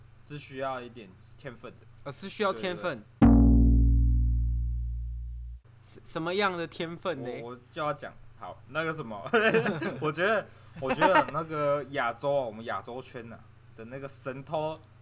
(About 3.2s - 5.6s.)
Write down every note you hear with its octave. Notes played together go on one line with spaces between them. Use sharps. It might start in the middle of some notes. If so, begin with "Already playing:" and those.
A#1 A#3 C#4